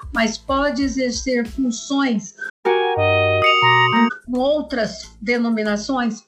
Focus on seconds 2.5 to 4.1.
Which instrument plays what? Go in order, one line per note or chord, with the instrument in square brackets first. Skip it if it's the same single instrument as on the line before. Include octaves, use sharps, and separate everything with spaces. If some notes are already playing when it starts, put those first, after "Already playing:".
[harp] F#4 G4 A#4 [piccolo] G#5
[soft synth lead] G2 [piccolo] D#5
[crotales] D#6 C#7 F7 [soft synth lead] C7
[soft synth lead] B2 [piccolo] A#5 [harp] C6 D6
[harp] A3 A#3 [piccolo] A#5 [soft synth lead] G6